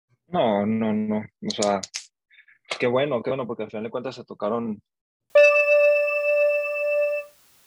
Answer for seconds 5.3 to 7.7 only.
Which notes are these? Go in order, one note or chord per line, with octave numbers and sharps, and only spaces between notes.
D5 E7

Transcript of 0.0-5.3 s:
no, no, no. O sea, qué bueno, qué bueno, porque al final de cuentas se tocaron